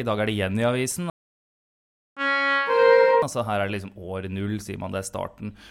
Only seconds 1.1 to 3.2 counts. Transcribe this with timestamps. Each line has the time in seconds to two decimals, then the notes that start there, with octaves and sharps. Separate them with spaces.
2.19 C#4
2.69 A#4 C5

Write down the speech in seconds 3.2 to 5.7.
Altså her er det liksom år null, sier man. Det er starten.